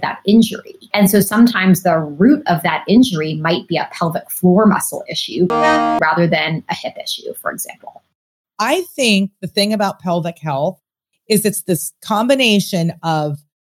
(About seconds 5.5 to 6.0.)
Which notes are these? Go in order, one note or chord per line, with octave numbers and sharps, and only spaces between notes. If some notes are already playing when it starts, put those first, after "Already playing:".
Already playing: D#3 A#3
D#4 D#5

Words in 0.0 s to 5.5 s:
that injury. And so sometimes the root of that injury might be a pelvic floor muscle issue